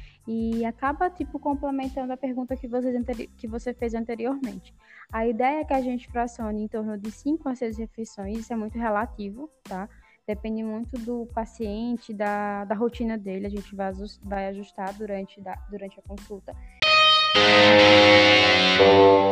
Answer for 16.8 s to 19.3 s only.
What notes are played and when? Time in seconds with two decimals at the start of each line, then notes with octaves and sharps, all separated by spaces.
16.83 D#5
17.36 G#2 G#3 A3
17.80 F#2 F#3
18.79 G2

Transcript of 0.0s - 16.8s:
e acaba tipo complementando a pergunta que, vocês que você fez anteriormente. A ideia é que a gente fracione em torno de 5 a 6 refeições, isso é muito relativo, tá? Depende muito do paciente, da, da rotina dele, a gente vai, vai ajustar durante, da, durante a consulta.